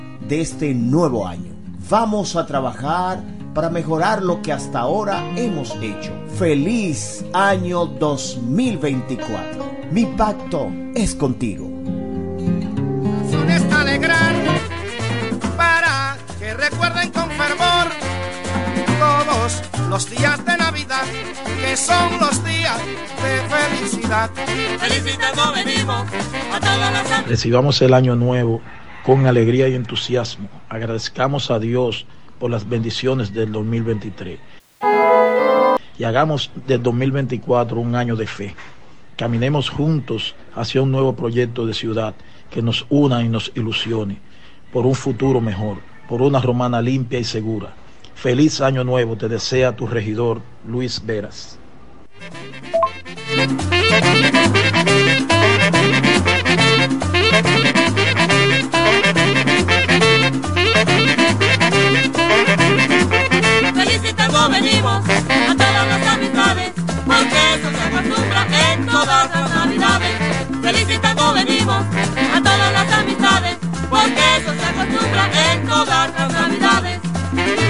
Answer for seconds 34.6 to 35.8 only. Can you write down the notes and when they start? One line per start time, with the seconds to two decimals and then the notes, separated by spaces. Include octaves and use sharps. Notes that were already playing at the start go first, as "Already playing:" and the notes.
34.82 B3 G#4
34.92 A3
35.02 B3
35.11 B4
35.39 D4 C5
35.47 C4
35.57 B3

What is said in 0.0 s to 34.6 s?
de este nuevo año. Vamos a trabajar para mejorar lo que hasta ahora hemos hecho. Feliz año 2024. Mi pacto es contigo. Razones alegrar para que recuerden con fervor todos los días de Navidad que son los días de felicidad. Felicitando venimos a todas las. Recibamos el año nuevo con alegría y entusiasmo. Agradezcamos a Dios por las bendiciones del 2023